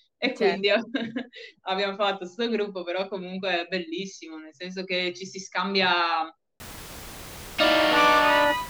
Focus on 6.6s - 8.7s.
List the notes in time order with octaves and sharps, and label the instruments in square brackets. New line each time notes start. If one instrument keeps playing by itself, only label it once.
[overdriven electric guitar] D#4 F#4 [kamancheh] E4 [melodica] D5 F5
[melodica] D4 D5 [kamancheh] B4 D6
[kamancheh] B5 D#6